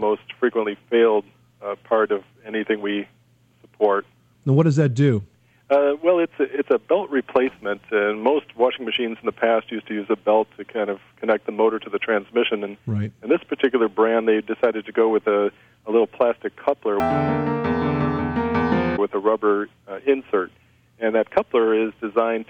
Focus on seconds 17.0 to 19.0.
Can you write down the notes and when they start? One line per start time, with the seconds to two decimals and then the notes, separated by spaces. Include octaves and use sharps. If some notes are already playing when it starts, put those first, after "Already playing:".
Already playing: E2 E5 G5
17.10 D3
17.28 A#3
17.46 A#3
17.64 E2
17.82 D3
18.01 E2
18.19 E2
18.36 A#3
18.55 E2
18.72 F3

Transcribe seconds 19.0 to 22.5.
with a rubber uh, insert, and that coupler is designed